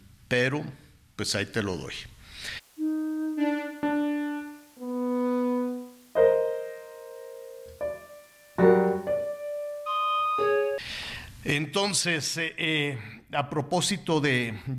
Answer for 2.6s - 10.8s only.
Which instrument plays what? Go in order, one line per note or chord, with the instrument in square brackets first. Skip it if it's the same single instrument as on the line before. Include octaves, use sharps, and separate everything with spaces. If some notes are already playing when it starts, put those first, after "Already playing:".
[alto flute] D#4
[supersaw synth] D4
[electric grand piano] D4
[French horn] B3
[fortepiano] A#4 C5 D#5
D5
[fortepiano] F#2 A#4 [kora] G3 F#4
[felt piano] D5
[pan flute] C6 [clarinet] D#6
[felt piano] G#4 [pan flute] C#5